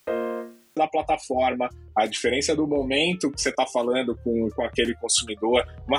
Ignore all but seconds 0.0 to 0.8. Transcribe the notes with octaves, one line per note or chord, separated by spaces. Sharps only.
A#3 F4 C5 D#5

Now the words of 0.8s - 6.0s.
da plataforma, a diferença do momento que você está falando com, com aquele consumidor, uma